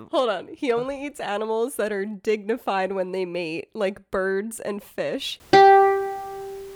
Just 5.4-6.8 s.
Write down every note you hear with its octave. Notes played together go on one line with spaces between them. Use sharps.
G4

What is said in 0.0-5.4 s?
Hold on. He only eats animals that are dignified when they mate, like birds and fish.